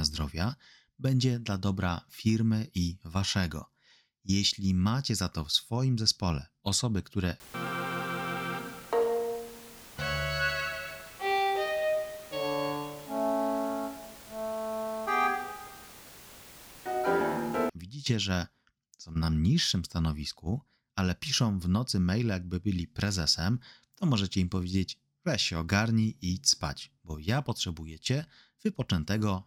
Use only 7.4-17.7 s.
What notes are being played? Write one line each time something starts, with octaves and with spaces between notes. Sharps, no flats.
C3 F3 A#3 G5 D6 E6
A#3
D2 C#5 E5 F#6
G4
D#5
D3 C#5
A3 C#4
A3
B3 G4 G#4 G5
F#4 D#5 F#5
F2 D4 G4 B4 G5 F6
D#2 E3
A#2
B3 E4 A4 A#4 C5 E5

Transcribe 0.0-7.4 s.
zdrowia, będzie dla dobra firmy i waszego. Jeśli macie za to w swoim zespole osoby, które